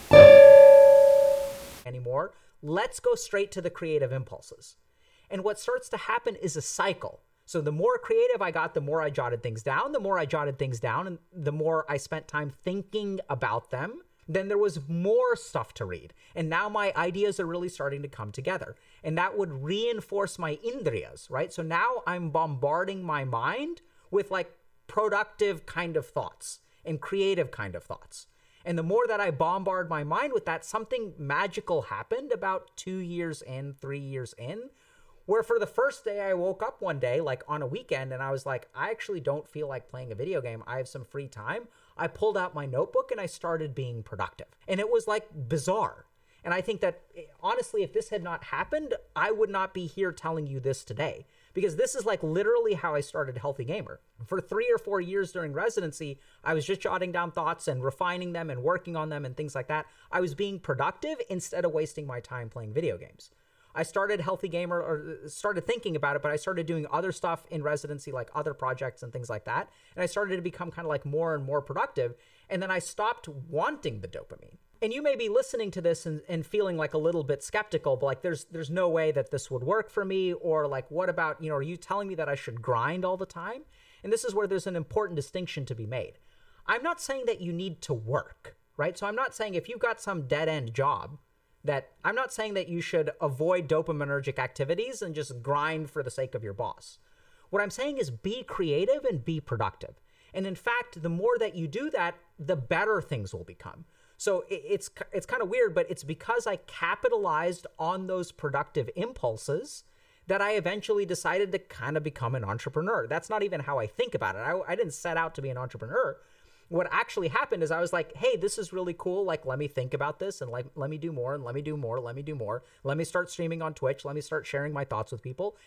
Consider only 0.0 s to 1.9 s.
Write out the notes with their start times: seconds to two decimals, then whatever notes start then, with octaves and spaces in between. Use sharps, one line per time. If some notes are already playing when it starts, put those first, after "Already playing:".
0.11 C#5 D5 A5